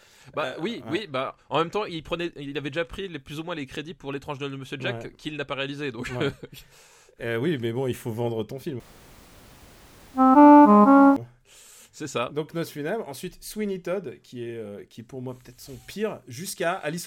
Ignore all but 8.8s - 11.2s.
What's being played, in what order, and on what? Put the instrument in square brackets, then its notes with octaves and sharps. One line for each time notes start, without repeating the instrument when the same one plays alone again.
[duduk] C4
D4
G#3
C#4